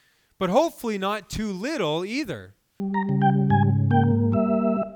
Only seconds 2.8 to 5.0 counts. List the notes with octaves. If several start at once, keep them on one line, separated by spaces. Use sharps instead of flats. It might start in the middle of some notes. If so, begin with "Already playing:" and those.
Already playing: G3
A#5
C#3
G5
G#2 G#5
A#3 G5
G3 E5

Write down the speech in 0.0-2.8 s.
But hopefully, not too little either,